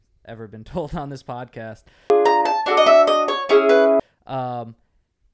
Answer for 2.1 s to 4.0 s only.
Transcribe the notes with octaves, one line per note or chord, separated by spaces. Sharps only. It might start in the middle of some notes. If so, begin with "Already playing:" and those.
Already playing: D4 F4 G#4
A#5
A5
D4 F#4 A4
D#5
E5
D#5
C#5
C#4 E4 G#4
B4